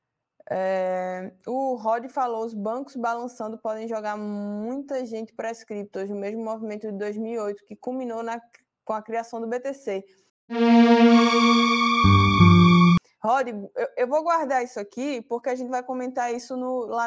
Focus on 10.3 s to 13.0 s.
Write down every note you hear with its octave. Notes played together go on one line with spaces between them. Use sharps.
A#3
C#6 D6
G2
F3